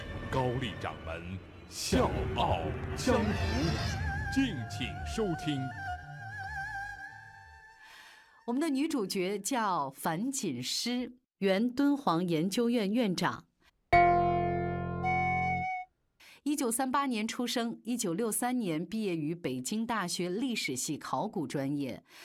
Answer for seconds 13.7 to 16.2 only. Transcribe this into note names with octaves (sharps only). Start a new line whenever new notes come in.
F1 F4 F5 C#7
F#5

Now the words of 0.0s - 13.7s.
高丽掌门笑傲江湖，敬请收听。我们的女主角叫樊锦诗，原敦煌研究院院长。